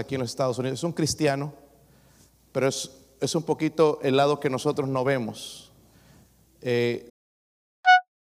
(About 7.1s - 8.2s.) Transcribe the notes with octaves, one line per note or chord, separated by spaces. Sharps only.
F#5